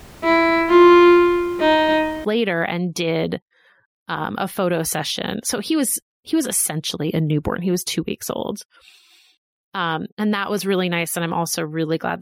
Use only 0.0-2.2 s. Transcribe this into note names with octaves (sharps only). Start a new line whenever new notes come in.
E4
F4
D#4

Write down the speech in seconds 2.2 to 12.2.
later and did um, a photo session. So he was he was essentially a newborn. He was two weeks old. Um, and that was really nice. And I'm also really glad